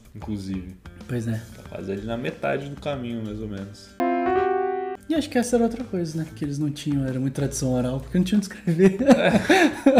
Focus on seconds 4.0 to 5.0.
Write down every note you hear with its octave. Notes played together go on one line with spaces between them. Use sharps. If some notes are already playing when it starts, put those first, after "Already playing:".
Already playing: C4 E4 F4
F#4
G4